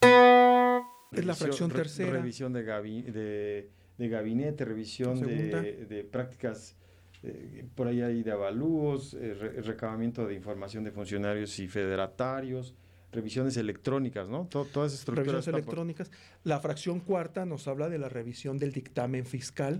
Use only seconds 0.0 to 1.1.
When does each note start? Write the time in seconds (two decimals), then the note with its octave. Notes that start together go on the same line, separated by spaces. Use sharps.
0.03 B3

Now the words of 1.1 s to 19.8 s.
Es la fracción tercera. revisión de, de, gabinete, revisión de, prácticas eh, por ahí hay de avalúos, eh, recabamiento de información de funcionarios y federatarios, revisiones electrónicas, ¿no? todas esas estructuras. Revisiones electrónicas. La fracción cuarta nos habla de la revisión del dictamen fiscal